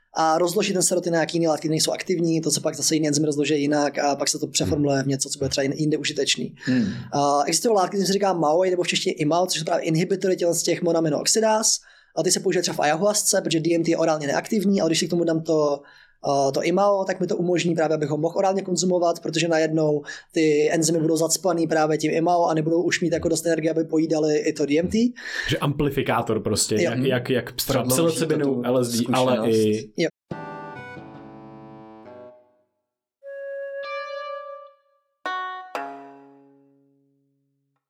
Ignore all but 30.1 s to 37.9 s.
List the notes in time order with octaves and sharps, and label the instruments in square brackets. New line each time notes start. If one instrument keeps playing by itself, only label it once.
[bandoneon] E2 D4 G4 [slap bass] D#3 G#3 C#4
[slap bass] G2 C3 [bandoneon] B4 F#5
[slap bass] F2 C#3 C#4 [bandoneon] A2
[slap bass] C#2 G2 C#3
[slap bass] G2 [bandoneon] B2
[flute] C#5
[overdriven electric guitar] D5
[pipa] F#4
C#3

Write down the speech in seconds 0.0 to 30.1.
a rozloží ten serotonin na nějaký jiný látky, nejsou aktivní, to se pak zase jiný enzymy rozloží jinak a pak se to přeformuluje v něco, co bude třeba jinde užitečný. Hmm. Uh, existují látky, které se říká MAOI nebo v češtině IMAL, což jsou právě inhibitory z těch monoaminooxidáz, a ty se použije třeba v ayahuasce, protože DMT je orálně neaktivní, ale když si k tomu dám to to IMAO, tak mi to umožní právě, abych ho mohl orálně konzumovat, protože najednou ty enzymy budou zacpaný právě tím IMAO a nebudou už mít jako dost energie, aby pojídali i to DMT. Že amplifikátor prostě, jo. jak, jak, jak psilocybinu, LSD, ale i jo.